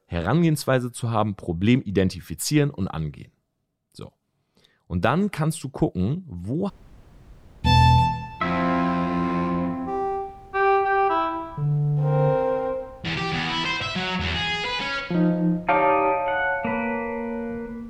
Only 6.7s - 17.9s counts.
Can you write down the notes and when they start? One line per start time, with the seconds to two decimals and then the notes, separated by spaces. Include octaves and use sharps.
7.64 E1 B3 A5
8.41 F2 C4 E4 F4 E5
9.87 G4
10.54 G4
10.85 G4
11.10 E4
11.57 D3
12.00 C4 A#4
13.05 E2
13.17 G4
13.32 E2
13.49 E4
13.65 C5
13.83 E5
13.96 F#3
14.20 E2
14.34 G#4
14.65 B4
14.80 C#4
15.10 F3 D#4
15.69 D#4 G4 C#5 D5 F5 A5
16.28 F#5
16.65 A#3 B4